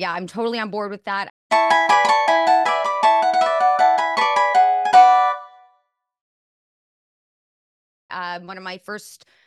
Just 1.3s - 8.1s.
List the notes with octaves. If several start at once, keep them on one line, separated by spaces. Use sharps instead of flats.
E4 A5 C#6
G#5 B5
B4 D5 G#5 B5
B5
A5 C#6
E4 G#5 B5
F#5 A5
B4 D5 E5 G#5
B5 D6
E4 A5 C#6
F#5
F#5
B4 D5 E5
F#5
E4 F#5 A5
G#5 B5
B4 D5 A5 C#6
G#5 B5
G#4 F#5
G#5
B4 D5 F#5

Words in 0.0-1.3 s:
Yeah, I'm totally on board with that.